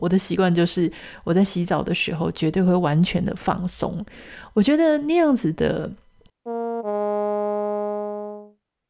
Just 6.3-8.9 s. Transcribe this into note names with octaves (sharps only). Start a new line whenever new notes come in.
A#3
G#3